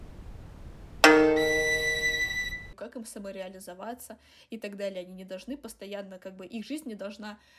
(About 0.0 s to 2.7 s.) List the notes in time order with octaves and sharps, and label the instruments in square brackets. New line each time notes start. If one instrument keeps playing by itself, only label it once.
[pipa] D#3 [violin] A4
[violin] B6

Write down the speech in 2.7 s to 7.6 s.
как им самореализоваться и так далее. Они не должны постоянно, как бы, их жизнь не должна